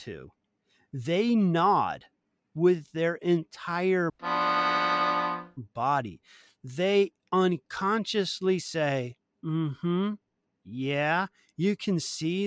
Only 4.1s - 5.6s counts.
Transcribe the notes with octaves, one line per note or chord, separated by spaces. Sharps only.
F3 B3 D4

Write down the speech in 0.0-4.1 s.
to, they nod with their entire